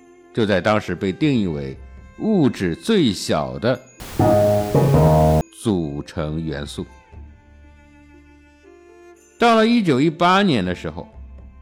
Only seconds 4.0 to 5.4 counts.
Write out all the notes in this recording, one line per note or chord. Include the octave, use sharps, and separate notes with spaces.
G#2
C#3
D#2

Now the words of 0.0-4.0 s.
就在当时被定义为物质最小的